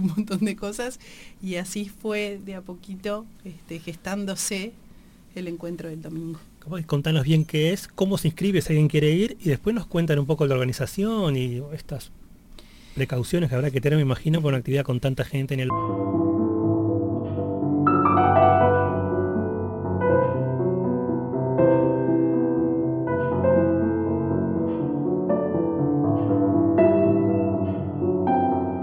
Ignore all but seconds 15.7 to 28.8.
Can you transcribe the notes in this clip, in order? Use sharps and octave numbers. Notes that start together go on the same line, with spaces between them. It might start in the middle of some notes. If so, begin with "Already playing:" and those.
Already playing: A1 C6
G2
E3
A3
A1
G2
G1
G2
D3
F#3 E6
D6
G1
F#5
G5
G2 E5
F#5
G1 B4
F#2
F#3
A3
G1
F#2
B4
C2 C5
C3
F#3
B3
C2
C3
E2 C5
C3
E3
B3
E2
C3
F#1 B4
F#2
C5
E3
A3
F#1
F#2
E2
D3
F#3
A3 D5
E2
D3
A1
G2
E3
G3 E5
A1
G2
F#2
D3
F#3
C4 G5
F#2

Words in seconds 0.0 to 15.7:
un montón de cosas y así fue de a poquito este, gestándose el encuentro del domingo. ¿Cómo- Contanos bien qué es, cómo se inscribe si alguien quiere ir y después nos cuentan un poco de la organización y estas precauciones que habrá que tener, me imagino, por una actividad con tanta gente en el